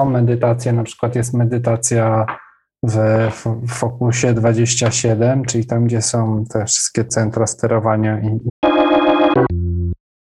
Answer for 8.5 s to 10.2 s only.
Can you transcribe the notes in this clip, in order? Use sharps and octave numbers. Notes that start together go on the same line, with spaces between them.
D4 D#4 F4 C5 D#5 G#5
C3 C#4 E4 F#4 G4 B4
F2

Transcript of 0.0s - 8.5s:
medytacje, na przykład jest medytacja w, Fokusie 27, czyli tam, gdzie są te wszystkie centra sterowania i,